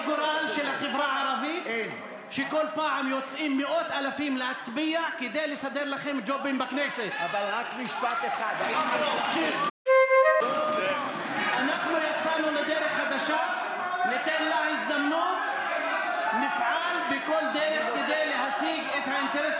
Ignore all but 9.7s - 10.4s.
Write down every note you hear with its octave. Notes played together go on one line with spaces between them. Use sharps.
C5
C5
D#5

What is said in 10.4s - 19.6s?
אנחנו יצאנו לדרך חדשה, ניתן לה הזדמנות, נפעל בכל דרך כדי להשיג את האינטרס